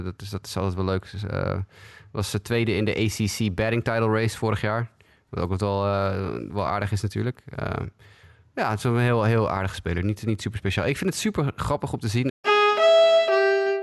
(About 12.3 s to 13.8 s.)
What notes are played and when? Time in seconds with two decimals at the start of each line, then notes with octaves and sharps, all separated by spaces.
12.45 G#4
12.79 E5
13.31 G4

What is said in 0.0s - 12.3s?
eh, dat, is, dat is altijd wel leuk. Dus, eh, was de tweede in de ACC batting title race vorig jaar. Wat ook wel, eh, wel aardig is natuurlijk. Ja, het is een heel, heel aardige speler. Niet, niet super speciaal. Ik vind het super grappig om te zien.